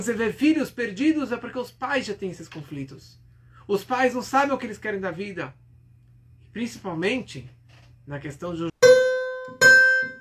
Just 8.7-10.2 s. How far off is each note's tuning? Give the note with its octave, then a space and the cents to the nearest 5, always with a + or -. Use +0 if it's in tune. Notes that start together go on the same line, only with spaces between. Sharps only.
C5 -35
C5 -10